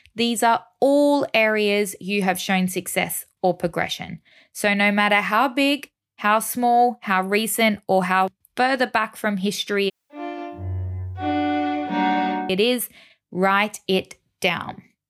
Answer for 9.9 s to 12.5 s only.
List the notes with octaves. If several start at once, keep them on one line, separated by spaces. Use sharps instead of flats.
D4 F4
F#2
D4 F#4
F#3 G3 A#3 D4 D#4 F#4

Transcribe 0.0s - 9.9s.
These are all areas you have shown success or progression. So, no matter how big, how small, how recent, or how further back from history